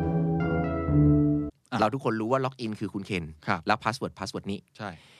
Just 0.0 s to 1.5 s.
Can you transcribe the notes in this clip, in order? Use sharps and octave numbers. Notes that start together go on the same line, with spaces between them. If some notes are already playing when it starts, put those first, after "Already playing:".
Already playing: E2 C#3 E3 G5
E2 C#3 E3 F5
E5
D2 D3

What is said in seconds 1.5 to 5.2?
อะเราทุกคนรู้ว่าล็อกอินคือคุณเคนครับแล้ว password password นี้ใช่